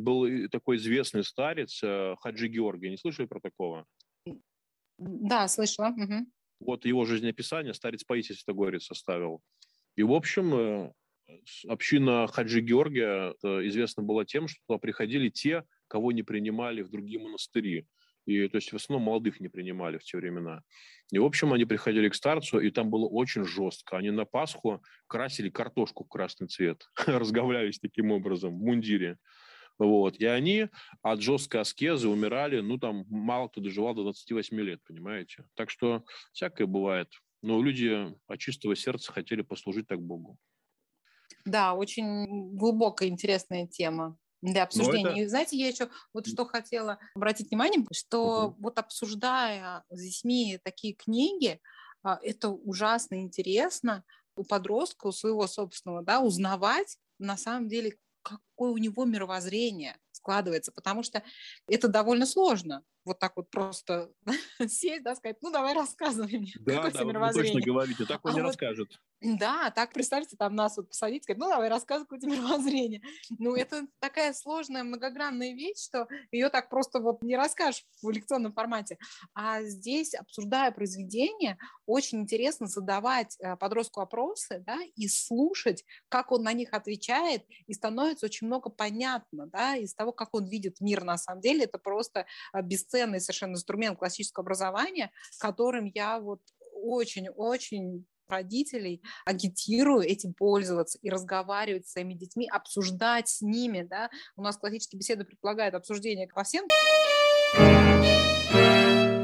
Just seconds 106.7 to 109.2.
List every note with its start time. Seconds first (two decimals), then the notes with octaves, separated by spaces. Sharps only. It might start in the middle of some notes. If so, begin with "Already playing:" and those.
Already playing: D#5
107.08 D5
107.56 E2 C3 D#3 G#3
108.03 D#5
108.50 A#2 G3 A#3 E5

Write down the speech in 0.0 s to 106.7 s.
был такой известный старец э, Хаджи Георгий. Не слышали про такого? Да, слышала. мгм. Вот его жизнеописание старец Паисий Святогорец составил. И, в общем, э, община Хаджи Георгия э, известна была тем, что приходили те, кого не принимали в другие монастыри. И, то есть, в основном молодых не принимали в те времена. И, в общем, они приходили к старцу, и там было очень жестко. Они на Пасху красили картошку в красный цвет, разговлялись таким образом в мундире. Вот. И они от жесткой аскезы умирали, ну, там, мало кто доживал до 28 лет, понимаете? Так что всякое бывает. Но люди от чистого сердца хотели послужить так Богу. Да, очень глубокая, интересная тема для обсуждения. это- И знаете, я еще вот что хотела обратить внимание, что вот обсуждая с детьми такие книги, а, это ужасно интересно у подростка, у своего собственного, да, узнавать на самом деле, какое у него мировоззрение складывается, потому что это довольно сложно. Вот так вот просто сесть, да, сказать, ну давай рассказывай мне, какое у тебя вы мировоззрение. точно говорите, так он А не вот расскажет. Да, так представьте, там нас вот посадить, сказать, ну давай рассказывай какое-то мировоззрение. Ну это такая сложная, многогранная вещь, что ее так просто вот не расскажешь в лекционном формате. А здесь, обсуждая произведение, очень интересно задавать э, подростку вопросы, да, и слушать, как он на них отвечает, и становится очень много понятно, да, из того, как он видит мир на самом деле. Это просто э, бесценный совершенно инструмент классического образования, которым я вот очень-очень родителей агитирую этим пользоваться и разговаривать с своими детьми, обсуждать с ними, да. У нас классические беседы предполагают обсуждение по всем